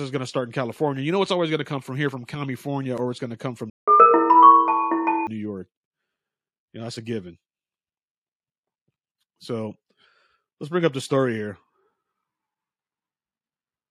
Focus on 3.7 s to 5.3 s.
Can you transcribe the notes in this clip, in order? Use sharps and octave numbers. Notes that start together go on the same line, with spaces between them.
G#4
A#4
E4
B5
C#6
A5
E4
A5